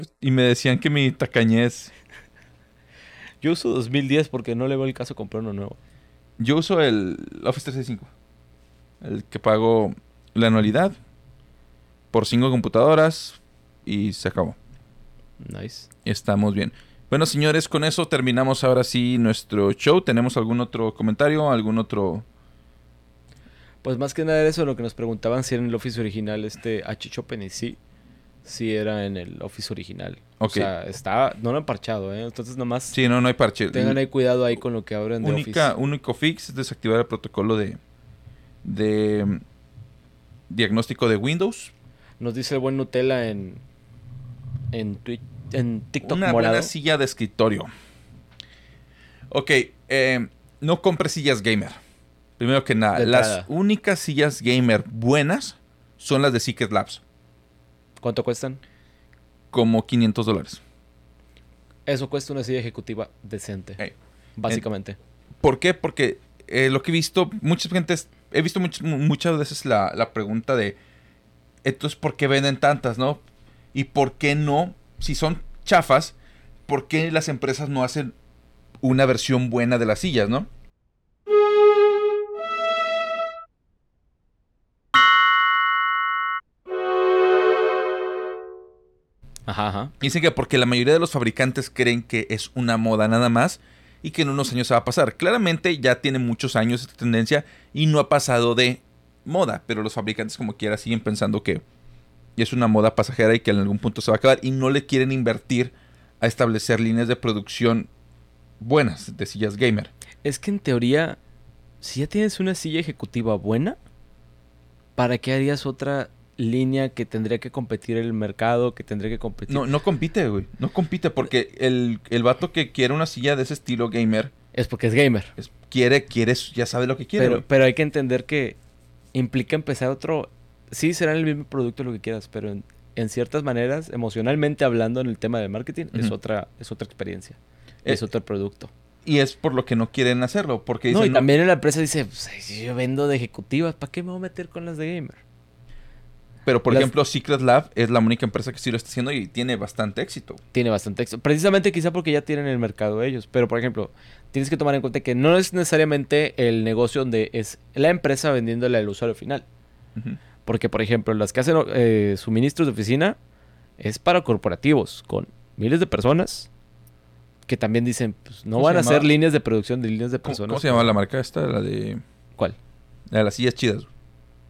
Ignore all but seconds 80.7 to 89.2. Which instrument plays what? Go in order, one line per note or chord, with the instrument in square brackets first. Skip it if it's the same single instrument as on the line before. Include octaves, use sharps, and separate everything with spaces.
[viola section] G#4
E5
[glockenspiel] C#6 E6 F#6 A#6 C7 F#7
[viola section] F#4 A4 C5 D#5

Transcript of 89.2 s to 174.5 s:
Ajá, ajá. Dicen que porque la mayoría de los fabricantes creen que es una moda nada más y que en unos años se va a pasar. Claramente ya tiene muchos años esta tendencia y no ha pasado de moda, pero los fabricantes como quiera siguen pensando que es una moda pasajera y que en algún punto se va a acabar y no le quieren invertir a establecer líneas de producción buenas de sillas gamer. Es que en teoría, si ya tienes una silla ejecutiva buena, ¿para qué harías otra línea que tendría que competir el mercado, que tendría que competir? No, no compite, güey. No compite porque el, el vato que quiere una silla de ese estilo gamer Es porque es gamer. es- quiere, quiere, ya sabe lo que quiere. Pero, pero hay que entender que implica empezar otro... Sí, será el mismo producto lo que quieras, pero en, en ciertas maneras, emocionalmente hablando en el tema de marketing, es, otra, es otra experiencia. Eh, es otro producto. Y es por lo que no quieren hacerlo. Porque No, y también la empresa dice, pues, yo vendo de ejecutivas, ¿para qué me voy a meter con las de gamer? Pero por Las- ejemplo, Secret Lab es la única empresa que sí lo está haciendo y tiene bastante éxito. Tiene bastante éxito. Precisamente quizá porque ya tienen el mercado ellos. Pero, por ejemplo, tienes que tomar en cuenta que no es necesariamente el negocio donde es la empresa vendiéndole al usuario final. Porque, por ejemplo, las que hacen eh, suministros de oficina es para corporativos con miles de personas que también dicen, pues no ¿Cómo van a hacer líneas de producción de líneas de ¿Cómo, personas. cómo se llama la marca esta? La de, ¿Cuál? la de las sillas chidas.